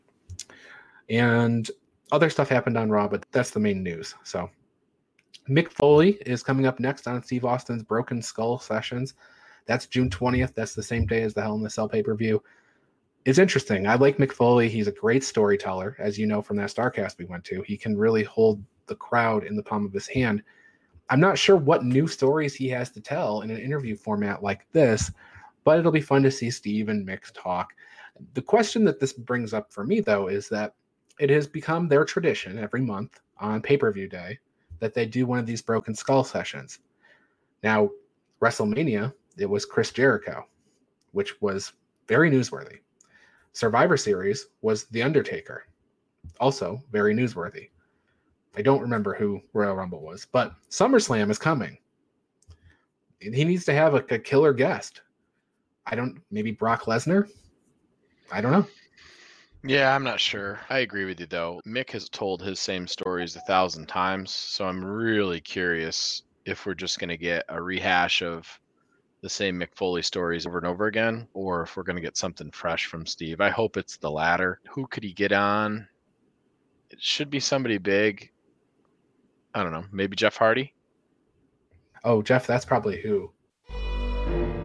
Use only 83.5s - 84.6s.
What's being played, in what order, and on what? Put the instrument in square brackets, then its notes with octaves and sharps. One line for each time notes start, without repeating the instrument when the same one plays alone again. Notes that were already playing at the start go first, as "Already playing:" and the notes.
[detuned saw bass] G1 [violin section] B4
[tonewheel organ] F#2 E3 A#5 [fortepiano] A#2 D3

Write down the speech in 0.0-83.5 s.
And other stuff happened on Raw, but that's the main news. So Mick Foley is coming up next on Steve Austin's Broken Skull Sessions. That's June 20th. That's the same day as the Hell in the Cell pay per view. It's interesting. I like Mick Foley. He's a great storyteller, as you know from that Starcast we went to. He can really hold the crowd in the palm of his hand. I'm not sure what new stories he has to tell in an interview format like this, but it'll be fun to see Steve and Mick talk. The question that this brings up for me, though, is that it has become their tradition every month on pay per view day that they do one of these broken skull sessions. Now, WrestleMania, it was Chris Jericho, which was very newsworthy. Survivor Series was The Undertaker, also very newsworthy. I don't remember who Royal Rumble was, but SummerSlam is coming. He needs to have a, a killer guest. I don't, maybe Brock Lesnar? I don't know. Yeah, I'm not sure. I agree with you though. Mick has told his same stories a thousand times, so I'm really curious if we're just going to get a rehash of the same Mick Foley stories over and over again, or if we're going to get something fresh from Steve. I hope it's the latter. Who could he get on? It should be somebody big. I don't know. Maybe Jeff Hardy. Oh, Jeff, that's probably who